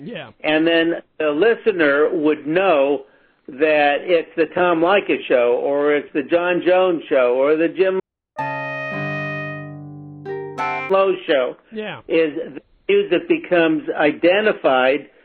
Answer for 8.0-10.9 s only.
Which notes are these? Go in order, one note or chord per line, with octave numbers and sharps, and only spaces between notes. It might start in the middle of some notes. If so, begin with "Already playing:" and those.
C#3 D#5 A5
G2 D3
G4 A#4
C4 E5 F#5 A5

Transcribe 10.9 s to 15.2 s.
Lowe show. Yeah. Is the music becomes identified